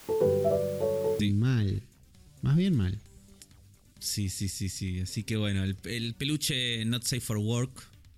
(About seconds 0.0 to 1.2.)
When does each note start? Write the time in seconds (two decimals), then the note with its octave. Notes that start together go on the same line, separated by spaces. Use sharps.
0.09 A4
0.20 G2 D3 F#3 G4 B4
0.44 E5
0.50 B4 D5
0.80 A4 C#5
1.04 A4